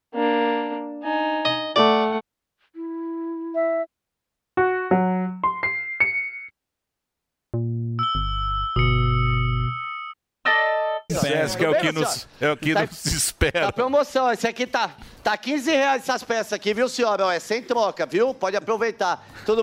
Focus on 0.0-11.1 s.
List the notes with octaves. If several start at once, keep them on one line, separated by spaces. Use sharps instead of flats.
A#3 D4
D#4 G#5
D#5
A3 D5 F#5
E4
E5
F#4
F#3
C6
C7
C#7
A#2
E6 G7
G1
G1 B2 D#6 C#7
A4 D5 D#5 E6